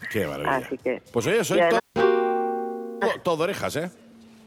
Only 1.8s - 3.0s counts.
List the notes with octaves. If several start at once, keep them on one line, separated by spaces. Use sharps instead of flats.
A#3 C4 F#4 G4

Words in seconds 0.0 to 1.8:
Qué maravilla. Así que, pues oye, soy